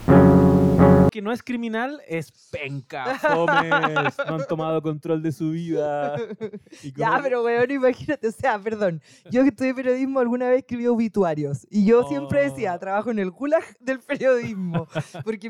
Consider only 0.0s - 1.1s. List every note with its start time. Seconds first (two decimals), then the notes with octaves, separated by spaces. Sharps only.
0.08 F2 C#3 F#3 C#4
0.78 F2 C#3 F#3 C#4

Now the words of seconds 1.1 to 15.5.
que no es criminal es penca, fomes, no han tomado control de su vida. Y como- Ya, pero weón, imagínate, o sea, perdón. Yo que estudié periodismo alguna vez escribí obituarios. Y yo siempre Oh. decía, trabajo en el gulag del periodismo. Porque